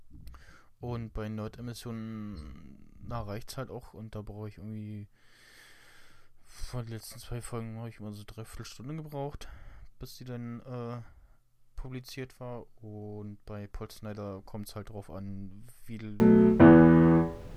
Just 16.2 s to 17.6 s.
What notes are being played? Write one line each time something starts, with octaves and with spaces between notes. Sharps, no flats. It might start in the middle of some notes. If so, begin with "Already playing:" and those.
Already playing: B2 F#3 A3
E2 E3 B3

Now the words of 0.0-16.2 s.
Und bei Nerd-Emissionen, na, reicht's halt auch und da brauche ich irgendwie von den letzten zwei Folgen habe ich immer so dreiviertel Stunde gebraucht, bis die dann äh, publiziert war. Und bei Paul Snyder kommt es halt drauf an, wie